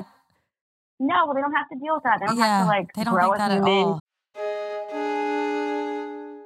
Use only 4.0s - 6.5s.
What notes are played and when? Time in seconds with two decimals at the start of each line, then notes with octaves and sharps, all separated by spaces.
4.36 G#4 D#5
4.92 D4 G#4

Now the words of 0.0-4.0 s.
like- No, well, they don't have to deal with that. They don't Yeah, have to like they don't grow think a that at human, all.